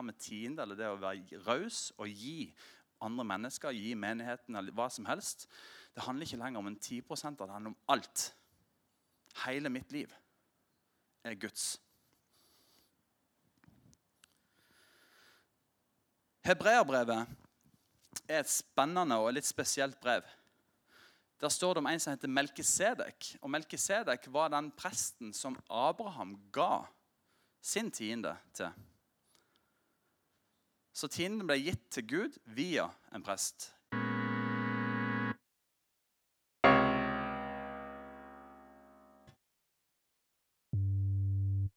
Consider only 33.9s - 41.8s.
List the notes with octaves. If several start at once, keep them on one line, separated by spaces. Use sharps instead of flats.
A#2 G#3 B3 C#4
C#2 C3 C#5 F5
G2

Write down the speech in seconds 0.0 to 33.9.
med tiende, eller det å være raus og gi andre mennesker, gi menigheten eller hva som helst, det handler ikke lenger om en 10% det handler om alt. Hele mitt liv er Guds. Hebreerbrevet er et spennende og litt spesielt brev. Der står det om en som heter Melkisedek. Og Melkisedek var den presten som Abraham ga sin tiende til. Så tienden ble gitt til Gud via en prest.